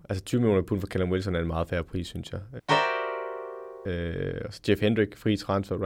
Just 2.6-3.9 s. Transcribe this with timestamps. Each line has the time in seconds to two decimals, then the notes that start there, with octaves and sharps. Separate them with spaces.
2.69 F#4 G4 A#4 C5 D5 E5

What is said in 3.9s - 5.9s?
Øh, altså Jeff Hendrick, fri transfer.